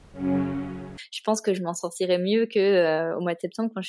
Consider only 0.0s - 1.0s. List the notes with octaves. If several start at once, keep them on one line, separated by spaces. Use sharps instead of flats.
F#2 C#3 F#3 C#4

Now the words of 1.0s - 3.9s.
je pense que je m'en sortirais mieux que euh, au mois de septembre quand je